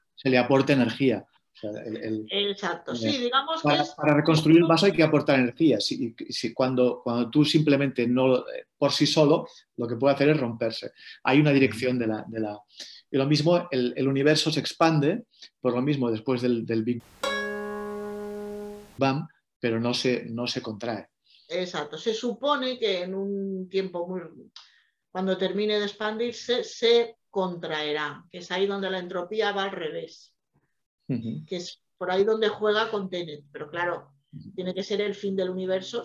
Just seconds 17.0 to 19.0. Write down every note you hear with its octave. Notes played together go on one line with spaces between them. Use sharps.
G#3 C#5